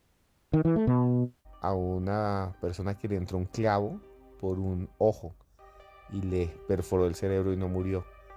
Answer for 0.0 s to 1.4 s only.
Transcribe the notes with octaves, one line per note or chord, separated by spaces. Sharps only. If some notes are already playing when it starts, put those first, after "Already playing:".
D#3
E3
A3
B2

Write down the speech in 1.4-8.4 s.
a una persona que le entró un clavo por un ojo y le perforó el cerebro y no murió